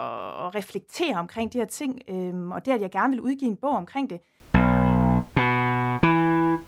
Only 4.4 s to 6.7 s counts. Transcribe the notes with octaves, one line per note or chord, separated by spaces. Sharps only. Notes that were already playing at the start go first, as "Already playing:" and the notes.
B1
B2
E3